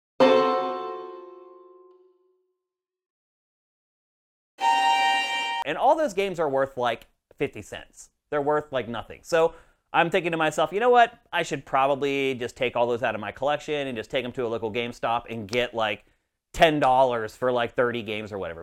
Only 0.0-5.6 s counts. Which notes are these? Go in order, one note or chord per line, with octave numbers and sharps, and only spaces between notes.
F4 F#4 A4 C5
G5 A#5